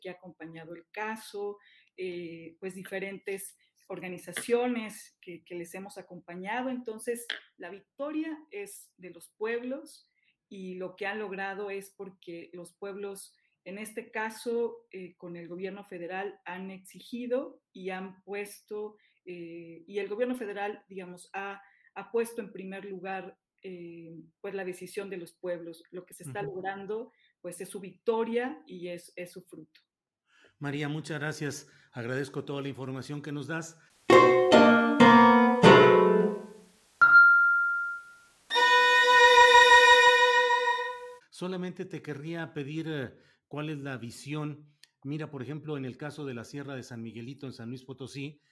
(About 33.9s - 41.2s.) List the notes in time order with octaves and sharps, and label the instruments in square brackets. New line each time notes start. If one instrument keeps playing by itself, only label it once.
[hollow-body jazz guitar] F#4 C5
A#3 D4 D#5
A#3 B3 C5
F#3 G#3 A3 F#4 B4 C5
[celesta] F6
[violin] B4 A#6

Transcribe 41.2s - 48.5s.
Solamente te querría pedir cuál es la visión. Mira, por ejemplo, en el caso de la Sierra de San Miguelito en San Luis Potosí,